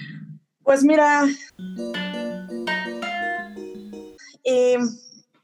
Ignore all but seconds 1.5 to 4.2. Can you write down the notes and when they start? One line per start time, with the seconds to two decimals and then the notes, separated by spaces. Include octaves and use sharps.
1.59 F#3
1.76 A#3 F4 B4 D5
1.94 F#3 D4
2.13 A#3 F4 B4 D5
2.31 F#3
2.49 A#3 F4 B4 D5
2.66 F#3 D#4
2.85 A#3 F4 B4 D5
3.02 G#3 F4
3.21 D#4 F#4 A#4
3.38 G#3
3.56 D#4 F#4 A#4
3.75 G#3
3.93 D#4 F#4 A#4